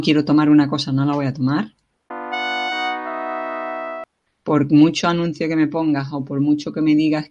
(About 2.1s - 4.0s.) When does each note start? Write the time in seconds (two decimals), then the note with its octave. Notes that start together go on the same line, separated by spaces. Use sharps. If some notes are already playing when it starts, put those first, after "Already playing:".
Already playing: B3 D4 F4
2.34 F#5
2.70 B3 D#4 F#4
3.07 E5